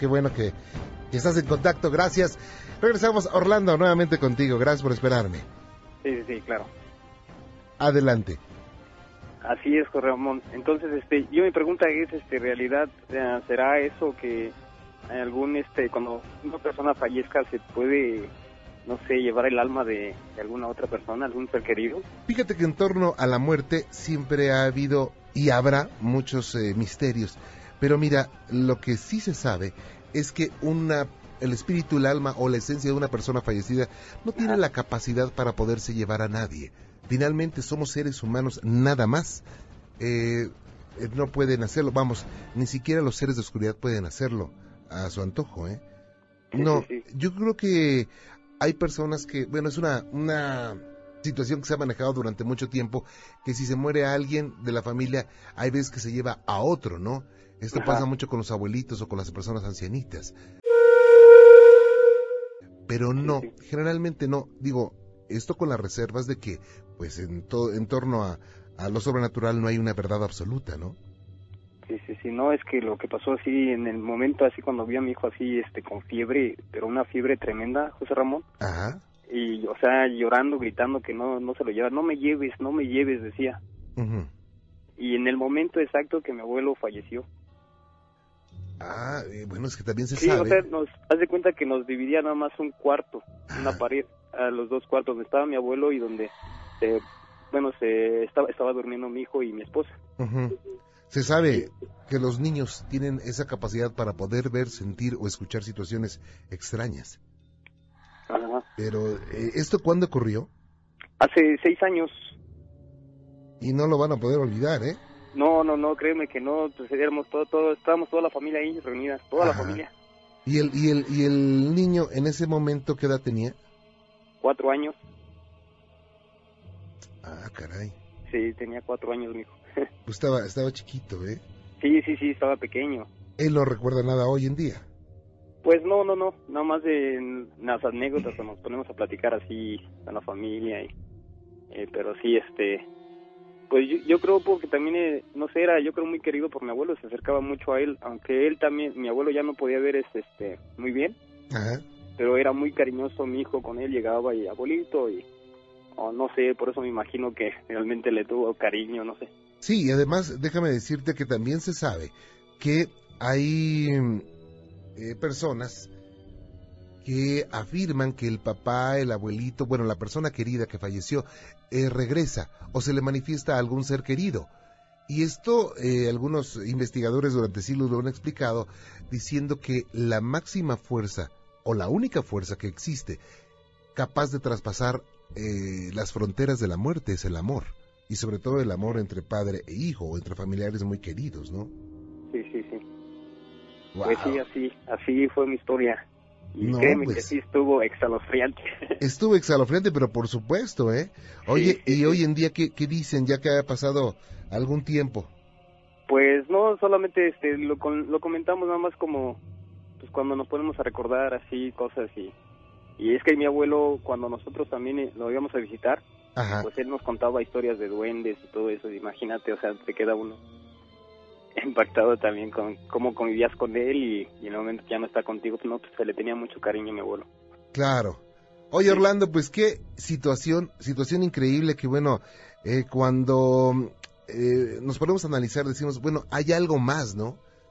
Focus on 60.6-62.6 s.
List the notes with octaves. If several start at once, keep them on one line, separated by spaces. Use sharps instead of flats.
A#4 B4